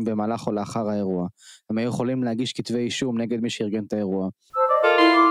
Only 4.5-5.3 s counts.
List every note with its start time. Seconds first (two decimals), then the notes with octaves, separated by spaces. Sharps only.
4.55 C5 A5 E6
4.69 D5 D#5
4.83 F4 A4 A#4
4.98 E4 C6
5.14 D6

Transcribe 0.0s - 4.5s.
במהלך או לאחר האירוע, הם היו יכולים להגיש כתבי אישום נגד מי שארגן את האירוע,